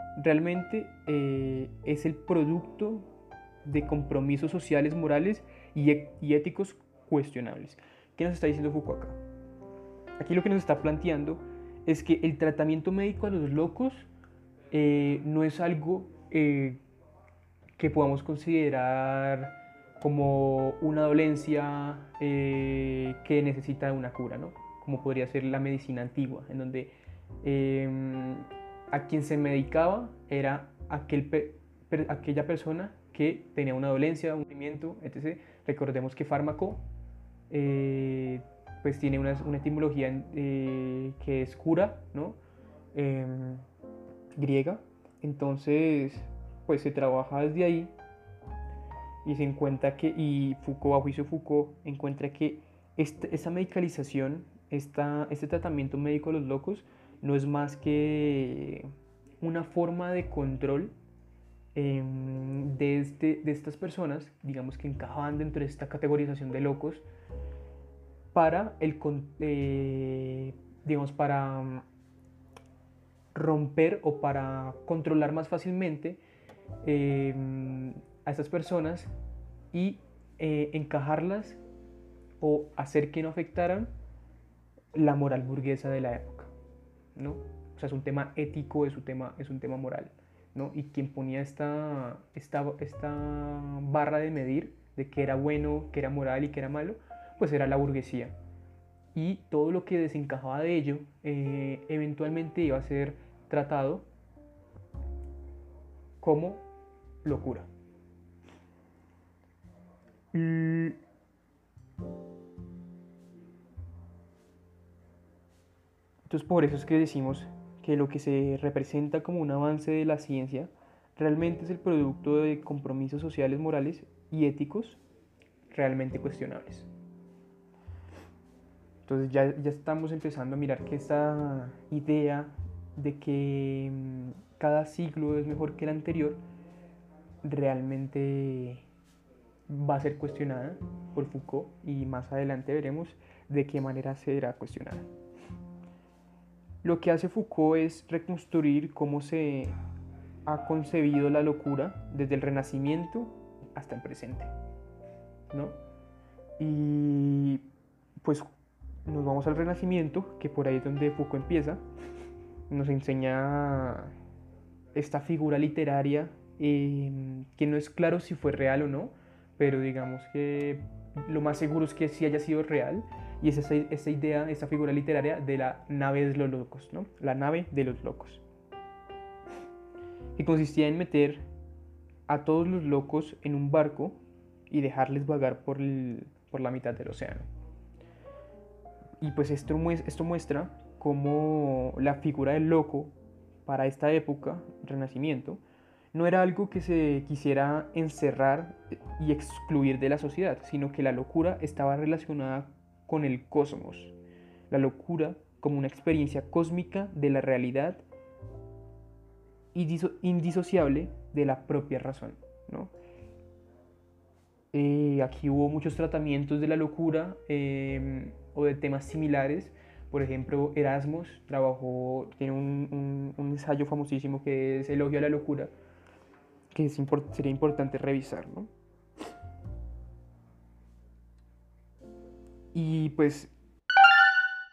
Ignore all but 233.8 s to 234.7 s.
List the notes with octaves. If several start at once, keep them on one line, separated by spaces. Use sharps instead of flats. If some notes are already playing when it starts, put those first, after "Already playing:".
F#6
G5
F6
A6
F#6